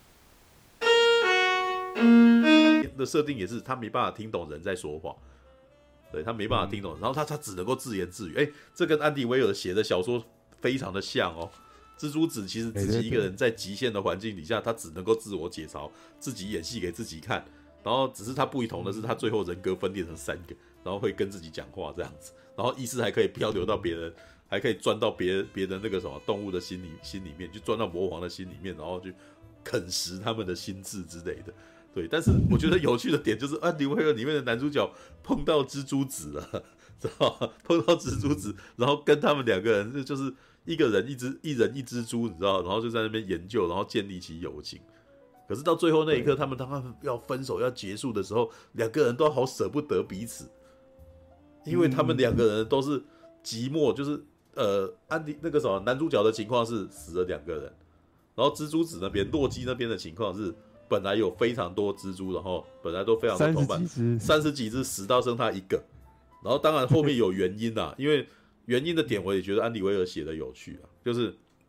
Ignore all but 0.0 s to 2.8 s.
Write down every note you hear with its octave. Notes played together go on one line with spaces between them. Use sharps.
A#4
F#4
A#3
D#4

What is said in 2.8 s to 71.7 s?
的设定也是他没办法听懂人在说话，对他没办法听懂，然后他他只能够自言自语，哎，这跟安迪威尔写的小说。非常的像哦，蜘蛛子其实自己一个人在极限的环境底下，他只能够自我解嘲，自己演戏给自己看。然后只是他不同的是，他最后人格分裂成三个，然后会跟自己讲话这样子，然后意识还可以漂流到别人，还可以钻到别别的那个什么动物的心里心里面，就钻到魔王的心里面，然后去啃食他们的心智之类的。对，但是我觉得有趣的点就是，安迪威尔里面的男主角碰到蜘蛛子了，知道吗？碰到蜘蛛子，然后跟他们两个人就是。一个人一只一人一只猪，你知道，然后就在那边研究，然后建立起友情。可是到最后那一刻，他们当他们要分手要结束的时候，两个人都好舍不得彼此，因为他们两个人都是寂寞。就是呃，安迪那个什么男主角的情况是死了两个人，然后蜘蛛子那边洛基那边的情况是本来有非常多蜘蛛，然后本来都非常的同伴，三十几只死到剩他一个，然后当然后面有原因啦，因为。原因的点，我也觉得安迪威尔写的有趣啊，就是